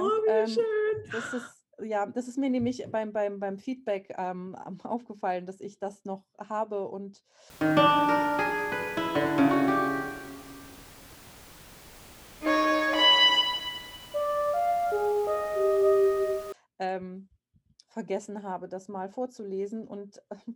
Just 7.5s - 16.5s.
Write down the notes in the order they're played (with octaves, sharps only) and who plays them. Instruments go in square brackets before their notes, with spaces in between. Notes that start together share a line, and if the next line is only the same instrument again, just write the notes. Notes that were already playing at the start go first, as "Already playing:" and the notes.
[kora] D#3
D4
A#4
G#4
B4
E4
D3
C#3
F#4
G4
[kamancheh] D#4 C#5
B5
[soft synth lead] D5
F5
G#4
D#5
[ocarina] G4
[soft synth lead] D#5